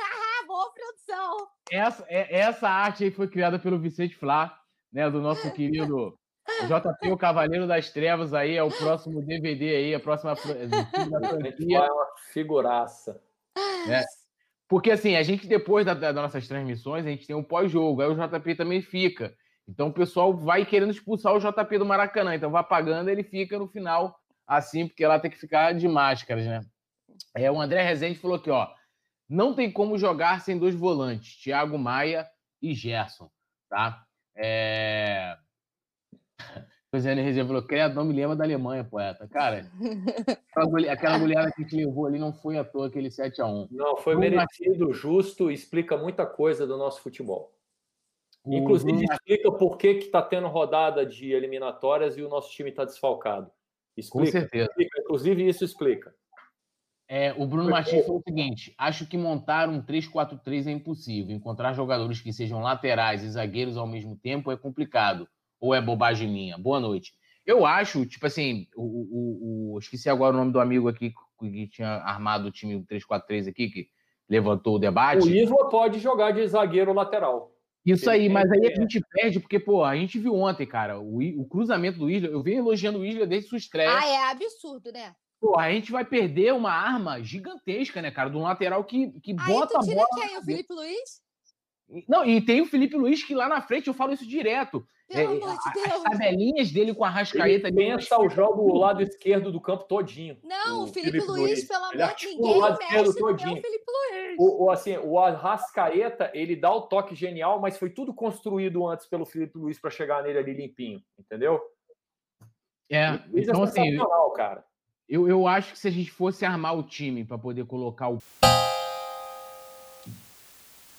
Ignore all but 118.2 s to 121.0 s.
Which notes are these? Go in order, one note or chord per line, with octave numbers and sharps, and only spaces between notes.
C5 D#5 F5 G5 G#5 B5